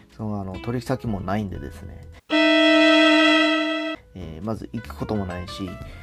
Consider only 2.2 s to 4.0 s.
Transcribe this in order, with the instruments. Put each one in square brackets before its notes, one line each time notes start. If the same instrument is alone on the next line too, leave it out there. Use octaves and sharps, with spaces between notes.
[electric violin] D#4 E5